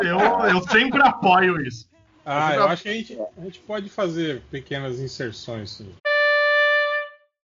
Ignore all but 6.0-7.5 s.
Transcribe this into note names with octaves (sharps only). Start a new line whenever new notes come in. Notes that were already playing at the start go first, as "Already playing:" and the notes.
D5